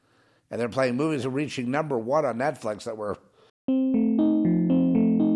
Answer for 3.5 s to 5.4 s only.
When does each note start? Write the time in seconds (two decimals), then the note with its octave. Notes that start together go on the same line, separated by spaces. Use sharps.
3.68 C4
3.94 A3
4.19 D#4
4.45 F3
4.70 C4
4.95 A3
5.20 D#4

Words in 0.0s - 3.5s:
And they're playing movies that are reaching number one on Netflix that were